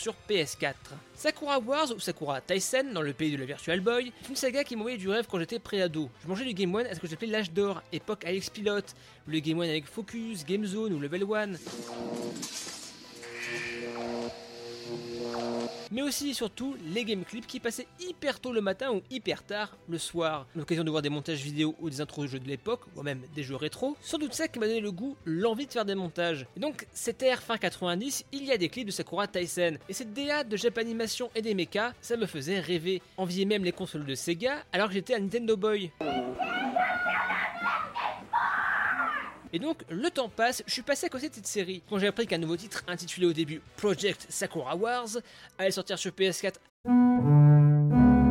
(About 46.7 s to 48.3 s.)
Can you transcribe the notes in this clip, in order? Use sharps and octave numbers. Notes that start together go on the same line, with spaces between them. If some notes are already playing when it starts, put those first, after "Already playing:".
B3
D3
C#2 B3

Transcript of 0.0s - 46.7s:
sur PS4. Sakura Wars, ou Sakura Taisen dans le pays de la Virtual Boy, est une saga qui m'envoyait du rêve quand j'étais préado. Je mangeais du Game One à ce que j'appelais l'âge d'or, époque Alex Pilote, le Game One avec Focus, Game Zone ou Level 1. Mais aussi et surtout les game clips qui passaient hyper tôt le matin ou hyper tard le soir. L'occasion de voir des montages vidéo ou des intros de jeux de l'époque, ou même des jeux rétro, sans doute ça qui m'a donné le goût, l'envie de faire des montages. Et donc, ère fin 90, il y a des clips de Sakura Tyson, et cette DA de Japanimation et des mechas, ça me faisait rêver. Envier même les consoles de Sega alors que j'étais un Nintendo Boy. Et donc, le temps passe, je suis passé à côté de cette série. Quand j'ai appris qu'un nouveau titre, intitulé au début Project Sakura Wars, allait sortir sur PS4